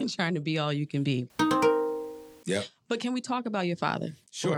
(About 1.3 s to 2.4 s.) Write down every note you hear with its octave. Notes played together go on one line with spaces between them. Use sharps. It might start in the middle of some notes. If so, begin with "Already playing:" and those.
D#4
C4
A#4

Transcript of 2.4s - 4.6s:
Yep. But can we talk about your father for Sure.